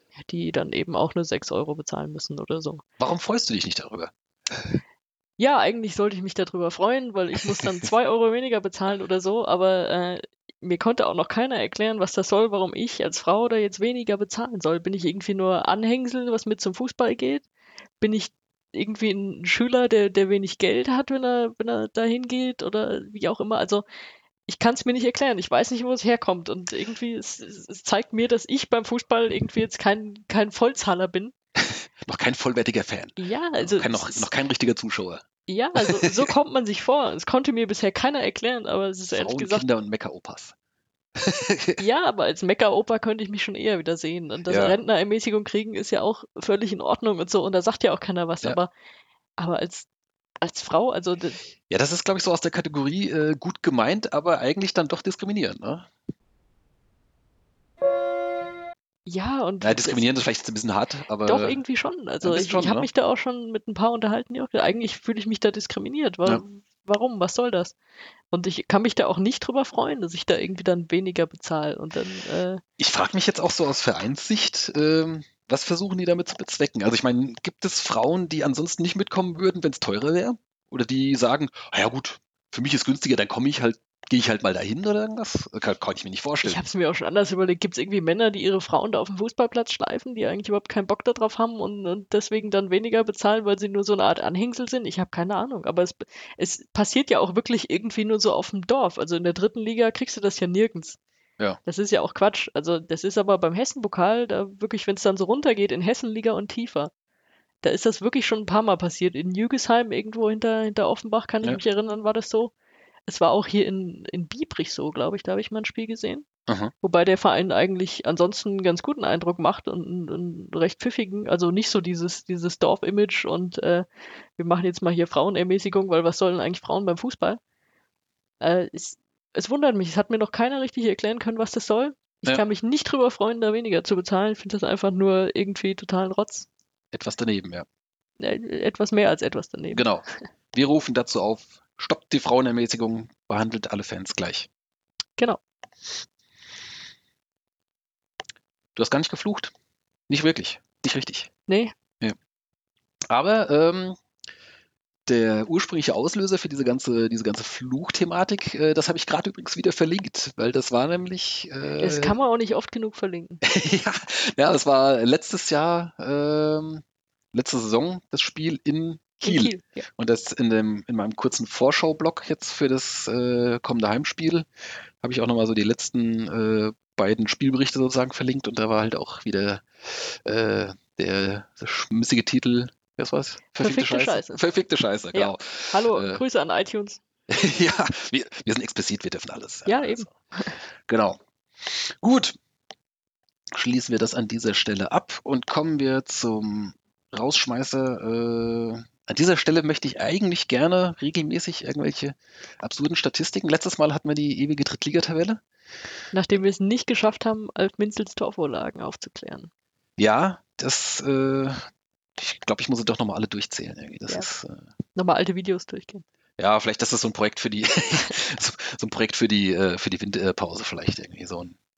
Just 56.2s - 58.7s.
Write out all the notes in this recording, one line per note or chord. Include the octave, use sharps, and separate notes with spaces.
F4 C#5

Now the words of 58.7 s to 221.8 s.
Ja, und Ja, diskriminierend ist vielleicht ein bisschen hart, aber Doch, irgendwie schon. Also ich, schon, ich habe ne? mich da auch schon mit ein paar unterhalten, ja, eigentlich fühle ich mich da diskriminiert. Wa Ja. Warum? Was soll das? Und ich kann mich da auch nicht drüber freuen, dass ich da irgendwie dann weniger bezahle. Und dann, äh, ich frage mich jetzt auch so aus Vereinssicht, ähm, was versuchen die damit zu bezwecken? Also ich meine, gibt es Frauen, die ansonsten nicht mitkommen würden, wenn es teurer wäre? Oder die sagen, ah ja gut, für mich ist günstiger, dann komme ich halt, gehe ich halt mal dahin oder irgendwas? Kann, kann ich mir nicht vorstellen. ich habe es mir auch schon anders überlegt. Gibt es irgendwie Männer, die ihre Frauen da auf dem Fußballplatz schleifen, die eigentlich überhaupt keinen Bock darauf haben und, und deswegen dann weniger bezahlen, weil sie nur so eine Art Anhängsel sind? Ich habe keine Ahnung. Aber es, es passiert ja auch wirklich irgendwie nur so auf dem Dorf. Also in der dritten Liga kriegst du das ja nirgends. Ja. Das ist ja auch Quatsch. Also das ist aber beim Hessenpokal, da wirklich, wenn es dann so runtergeht in Hessenliga und tiefer, da ist das wirklich schon ein paar Mal passiert. In Jügesheim, irgendwo hinter, hinter Offenbach, kann ich Ja. mich erinnern, war das so. Es war auch hier in, in Biebrich so, glaube ich. Da habe ich mal ein Spiel gesehen. Aha. Wobei der Verein eigentlich ansonsten einen ganz guten Eindruck macht und einen- recht pfiffigen, also nicht so dieses, dieses Dorf-Image und äh, wir machen jetzt mal hier Frauenermäßigung, weil was sollen eigentlich Frauen beim Fußball? Äh, es, es wundert mich, es hat mir noch keiner richtig erklären können, was das soll. Ich Ja. kann mich nicht drüber freuen, da weniger zu bezahlen. Ich finde das einfach nur irgendwie totalen Rotz. Etwas daneben, ja. Äh, etwas mehr als etwas daneben. Genau. Wir rufen dazu auf, stoppt die Frauenermäßigung, behandelt alle Fans gleich. Genau. Du hast gar nicht geflucht. Nicht wirklich. Nicht richtig. Nee, Aber ähm, der ursprüngliche Auslöser für diese ganze, diese ganze Fluchthematik, äh, das habe ich gerade übrigens wieder verlinkt, weil das war nämlich. Äh, das kann man auch nicht oft genug verlinken. ja, ja, das war letztes Jahr, ähm, letzte Saison, das Spiel in Kiel. Kiel. Ja. Und das in, dem, in meinem kurzen Vorschau-Blog jetzt für das äh, kommende Heimspiel habe ich auch nochmal so die letzten äh, beiden Spielberichte sozusagen verlinkt und da war halt auch wieder äh, der, der schmissige Titel, was war's? Verfickte Scheiße. Verfickte Scheiße, genau. Hallo, Äh, Grüße an iTunes. Ja, wir, wir sind explizit, wir dürfen alles. Ja, eben. Genau. Gut. Schließen wir das an dieser Stelle ab und kommen wir zum Rausschmeißer. Äh, an dieser Stelle möchte ich eigentlich gerne regelmäßig irgendwelche absurden Statistiken. Letztes Mal hatten wir die ewige Drittligatabelle. Nachdem wir es nicht geschafft haben, Alf Minzels Torvorlagen aufzuklären. Ja, das, äh, ich glaube, ich muss sie doch nochmal alle durchzählen. Irgendwie. Das Ja. ist, äh, Nochmal alte Videos durchgehen. ja, vielleicht das ist so ein Projekt für die, so, so ein Projekt für die, äh, für die Winterpause vielleicht irgendwie, so ein,